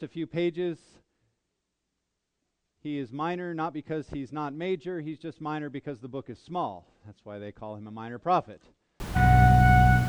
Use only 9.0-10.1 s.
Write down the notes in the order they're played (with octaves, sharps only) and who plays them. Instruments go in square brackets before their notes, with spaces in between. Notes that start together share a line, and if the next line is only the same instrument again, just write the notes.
[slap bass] B1 G2 [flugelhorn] F#5